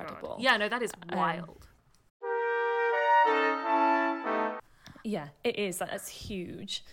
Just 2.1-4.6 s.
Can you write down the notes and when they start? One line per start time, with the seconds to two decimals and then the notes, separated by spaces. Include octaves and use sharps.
2.23 G4 A#4
2.93 D5 F#5 A#5
3.26 C#4 D#4 A4
3.64 C#4 E4 A5
4.24 A3 B3 D#4 G4 A4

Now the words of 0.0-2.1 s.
incredible. Yeah, no, that is Um, wild.